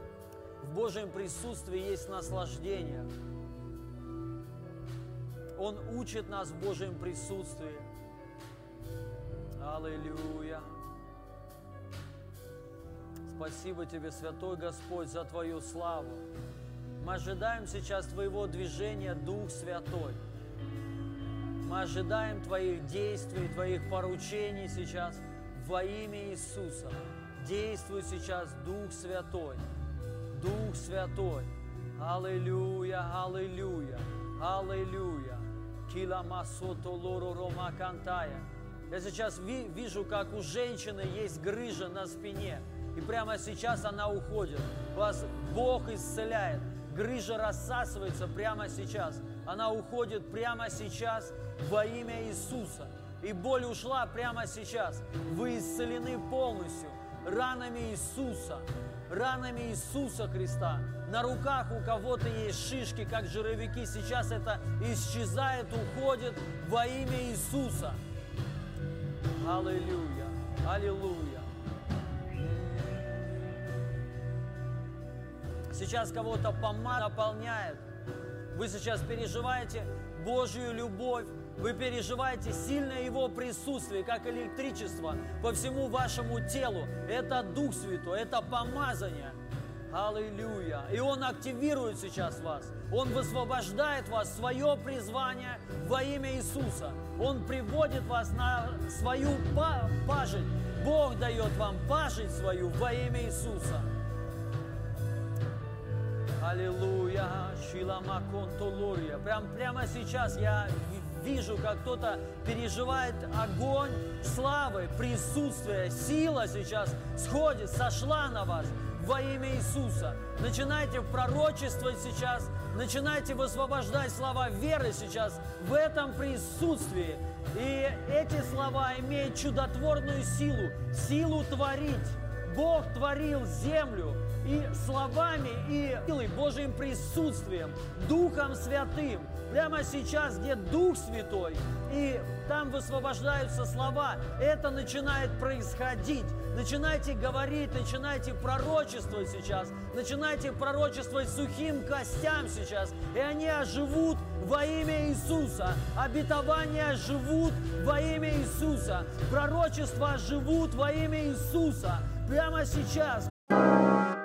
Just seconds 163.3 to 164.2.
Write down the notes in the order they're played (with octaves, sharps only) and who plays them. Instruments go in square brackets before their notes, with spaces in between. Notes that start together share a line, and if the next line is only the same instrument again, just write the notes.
[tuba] C2 [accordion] F#3 C#4 [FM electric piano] G3 D#4 [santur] G4 B4 D#5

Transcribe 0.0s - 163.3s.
В Божьем присутствии есть наслаждение. Он учит нас в Божьем присутствии. Аллилуйя. Спасибо Тебе, Святой Господь, за Твою славу. Мы ожидаем сейчас Твоего движения, Дух Святой. Мы ожидаем Твоих действий, Твоих поручений сейчас во имя Иисуса. Действуй сейчас, Дух Святой. Дух Святой. Аллилуйя, аллилуйя, аллилуйя. Кила масото лоро рома кантая. Я сейчас ви- вижу, как у женщины есть грыжа на спине. И прямо сейчас она уходит. Вас Бог исцеляет. Грыжа рассасывается прямо сейчас. Она уходит прямо сейчас во имя Иисуса. И боль ушла прямо сейчас. Вы исцелены полностью ранами Иисуса. Ранами Иисуса Христа. На руках у кого-то есть шишки, как жировики. Сейчас это исчезает, уходит во имя Иисуса. Аллилуйя. Аллилуйя. Сейчас кого-то помада наполняет. Вы сейчас переживаете Божью любовь. Вы переживаете сильное Его присутствие, как электричество по всему вашему телу. Это Дух Святой, это помазание. Аллилуйя. И Он активирует сейчас вас. Он высвобождает вас свое призвание во имя Иисуса. Он приводит вас на свою па- пажить. Бог дает вам пажить свою во имя Иисуса. Аллилуйя, Шиламаконтолория. Прям, прямо сейчас я ви- вижу, как кто-то переживает огонь славы, присутствия, сила сейчас сходит, сошла на вас во имя Иисуса. Начинайте пророчествовать сейчас, начинайте высвобождать слова веры сейчас в этом присутствии. И эти слова имеют чудотворную силу, силу творить. Бог творил землю и словами, и силой, Божьим присутствием, Духом Святым. Прямо сейчас, где Дух Святой, и там высвобождаются слова, это начинает происходить. Начинайте говорить, начинайте пророчествовать сейчас, начинайте пророчествовать сухим костям сейчас, и они оживут во имя Иисуса. Обетования живут во имя Иисуса. Пророчества живут во имя Иисуса. Прямо сейчас